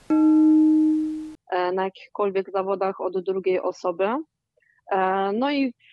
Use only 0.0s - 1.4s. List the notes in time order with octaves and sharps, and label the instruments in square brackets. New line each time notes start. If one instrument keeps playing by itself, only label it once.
[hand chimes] D#4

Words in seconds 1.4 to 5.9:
na jakichkolwiek zawodach od drugiej osoby. No i